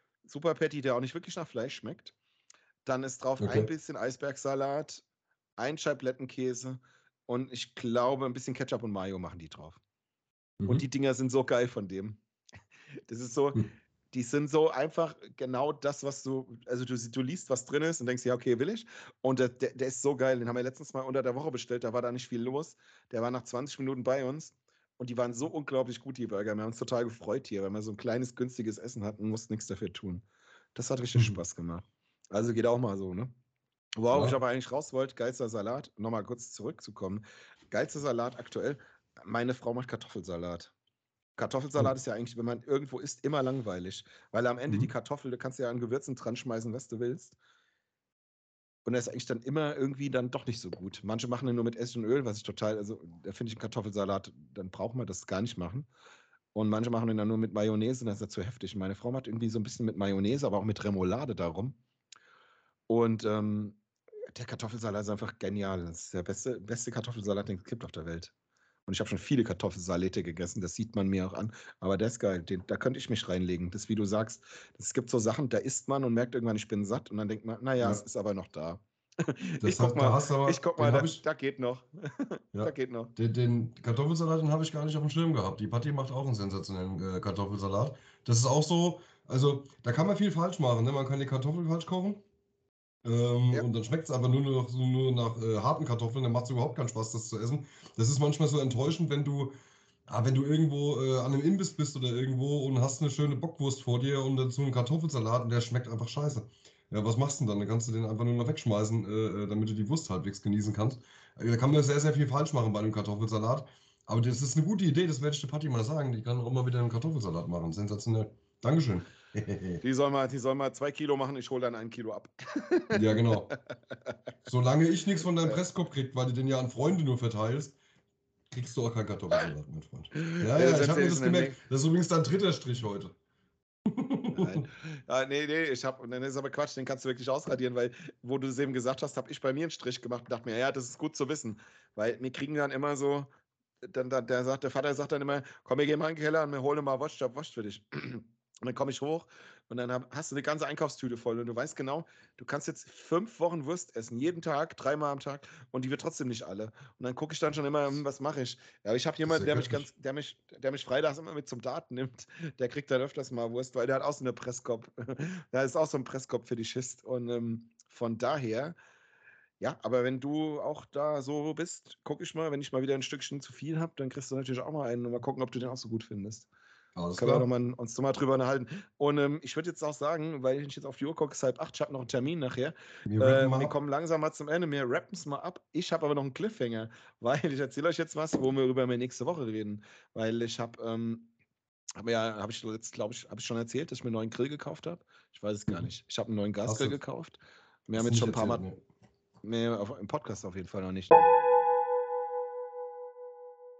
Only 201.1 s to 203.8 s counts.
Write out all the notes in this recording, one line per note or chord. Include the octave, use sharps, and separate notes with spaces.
B4 G#5 A5